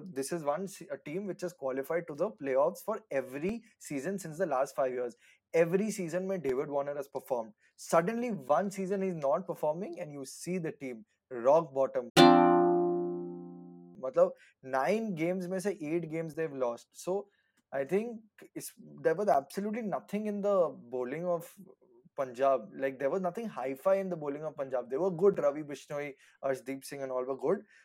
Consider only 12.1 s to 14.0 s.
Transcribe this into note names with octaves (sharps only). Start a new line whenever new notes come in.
F3 C4 D4 D5